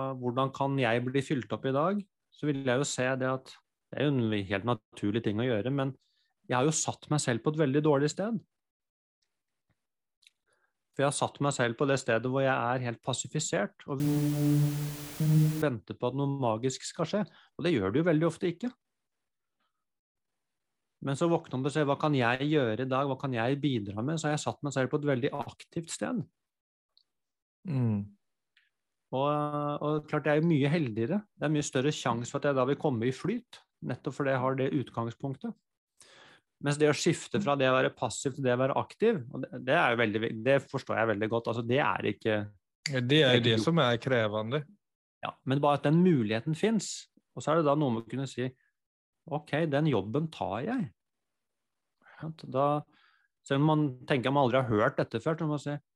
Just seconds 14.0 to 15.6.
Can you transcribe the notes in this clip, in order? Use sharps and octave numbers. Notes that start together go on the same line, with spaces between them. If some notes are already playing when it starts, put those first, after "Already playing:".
Already playing: D3
D#3